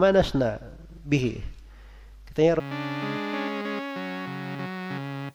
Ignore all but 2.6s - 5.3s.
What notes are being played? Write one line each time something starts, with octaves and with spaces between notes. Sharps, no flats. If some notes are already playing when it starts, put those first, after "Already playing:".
Already playing: C#3
D4
G#3
C#4
C#4
F#3
C#3
F#3
C#3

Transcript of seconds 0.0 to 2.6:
manasna bihi. Katanya